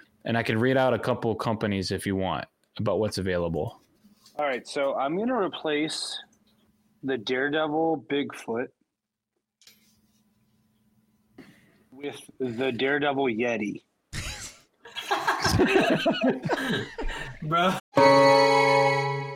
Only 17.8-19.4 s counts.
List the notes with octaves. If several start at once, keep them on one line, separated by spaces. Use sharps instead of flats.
C#3 A4 C#5 G#5 A#5 B5 C#7